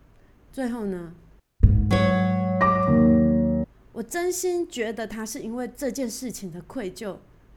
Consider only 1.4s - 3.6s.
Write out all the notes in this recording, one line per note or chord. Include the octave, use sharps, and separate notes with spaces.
G#2
F#3 C#5
D6 A#6
D#2